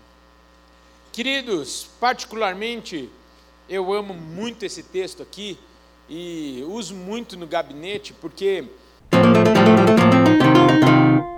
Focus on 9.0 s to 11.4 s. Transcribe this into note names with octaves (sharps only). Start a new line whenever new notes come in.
A2 F3 C4
A#3
A3
A3
A2 F3 G3
A3
G3
A3
A2 F3 A#3
C4
D#4
C3 D#3 G4
F4
D#4
C3 D#3 F4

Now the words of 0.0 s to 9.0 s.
Queridos, particularmente, eu amo muito esse texto aqui e uso muito no gabinete porque